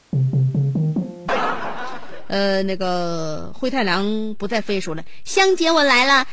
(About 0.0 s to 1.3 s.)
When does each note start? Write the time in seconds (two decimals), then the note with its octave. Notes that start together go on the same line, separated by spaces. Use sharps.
0.13 C3
0.33 C3
0.55 C#3
0.75 D#3
0.96 F3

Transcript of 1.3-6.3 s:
呃，那个灰太狼不再飞说了，香姐我来了。